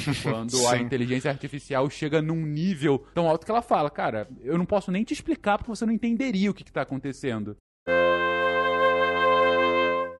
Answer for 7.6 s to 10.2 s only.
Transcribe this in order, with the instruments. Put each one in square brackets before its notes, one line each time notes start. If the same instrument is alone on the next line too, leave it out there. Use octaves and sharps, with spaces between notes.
[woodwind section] F2 C5